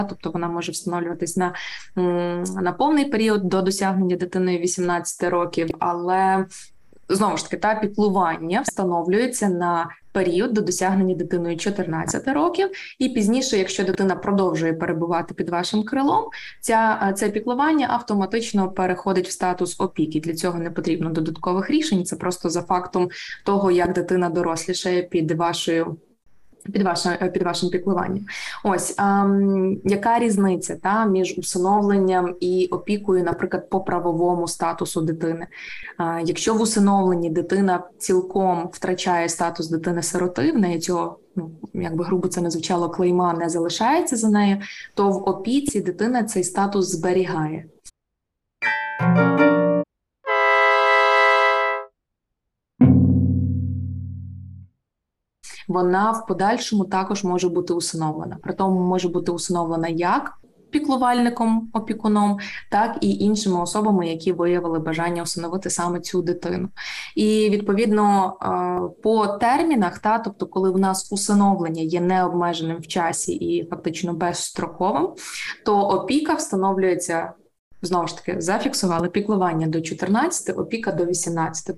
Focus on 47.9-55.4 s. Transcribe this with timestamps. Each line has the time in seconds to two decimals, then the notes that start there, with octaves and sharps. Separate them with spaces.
48.62 A5 G6 G#6 A#6 B6 D7
48.99 B2 F3 F#3
49.15 C#4 A#4 D5
49.37 D4 F#4 A#4 D5
50.28 G#4 C5 E5 B5
52.81 F#2 C3 B3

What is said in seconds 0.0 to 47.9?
тобто вона може встановлюватись на, на повний період до досягнення дитиною 18 18 років, але знову ж таки та піклування встановлюється на період до досягнення дитиною 14 років, і пізніше, якщо дитина продовжує перебувати під вашим крилом, ця це піклування автоматично переходить в статус опіки. Для цього не потрібно додаткових рішень. Це просто за фактом того, як дитина дорослішає під вашою під вашим під вашим піклуванням. Ось а, яка різниця та між усиновленням і опікою, наприклад, по правовому статусу дитини? А, Якщо в усиновленні дитина цілком втрачає статус дитини-сироти, в неї цього ну якби грубо це не звучало, клейма не залишається за нею, то в опіці дитина цей статус зберігає.